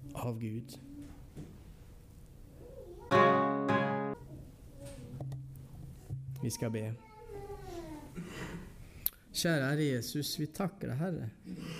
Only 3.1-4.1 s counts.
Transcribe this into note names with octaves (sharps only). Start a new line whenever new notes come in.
C#3 G#3 F#4
C#3 G#3 G#4